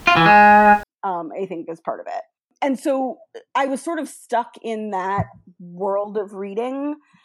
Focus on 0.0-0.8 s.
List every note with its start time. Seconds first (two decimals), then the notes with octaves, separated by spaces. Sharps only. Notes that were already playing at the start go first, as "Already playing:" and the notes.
0.07 F4
0.17 E3
0.26 G#3